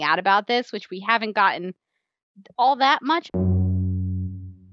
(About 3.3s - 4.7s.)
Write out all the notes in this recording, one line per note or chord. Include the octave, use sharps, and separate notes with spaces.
F#2